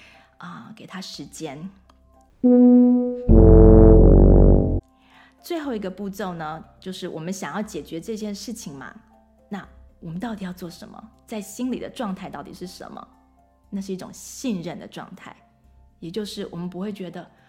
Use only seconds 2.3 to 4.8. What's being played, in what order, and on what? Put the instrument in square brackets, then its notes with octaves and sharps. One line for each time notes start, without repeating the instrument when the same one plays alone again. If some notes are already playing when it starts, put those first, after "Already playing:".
[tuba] B3
[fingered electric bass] F1 [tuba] A2
[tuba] G1